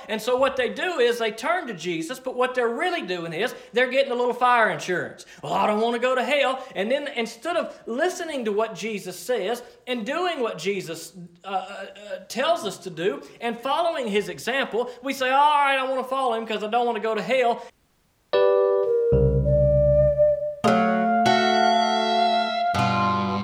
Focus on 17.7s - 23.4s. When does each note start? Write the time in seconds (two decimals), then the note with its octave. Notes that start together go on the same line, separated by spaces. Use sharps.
18.33 G4 B4 D5
18.85 A#4
19.12 C2 C#3
19.44 D5
20.64 F#3 G#3 A3 F5
21.26 F#4 A4 E5
22.74 G2 B2 F4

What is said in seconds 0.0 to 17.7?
And so what they do is they turn to Jesus, but what they're really doing is they're getting a little fire insurance. Well, I don't want to go to hell. And then instead of listening to what Jesus says and doing what Jesus uh, uh, uh tells us to do and following his example, we say, All right, I want to follow him because I don't want to go to hell.